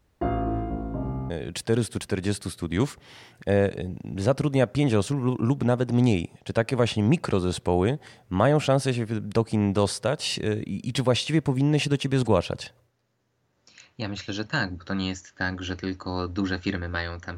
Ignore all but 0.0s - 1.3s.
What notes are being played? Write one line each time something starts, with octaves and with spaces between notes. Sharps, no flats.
A1 F4 F5
A2
A1
C2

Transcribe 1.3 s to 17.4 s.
440 studiów, zatrudnia 5 osób lub nawet mniej. Czy takie właśnie mikrozespoły mają szansę się do kin dostać i czy właściwie powinny się do ciebie zgłaszać? Ja myślę, że tak, bo to nie jest tak, że tylko duże firmy mają tam